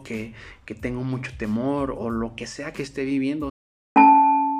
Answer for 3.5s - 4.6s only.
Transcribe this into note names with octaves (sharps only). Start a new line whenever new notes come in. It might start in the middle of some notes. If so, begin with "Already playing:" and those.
C#4 A5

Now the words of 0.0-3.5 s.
que, que tengo mucho temor o lo que sea que esté viviendo.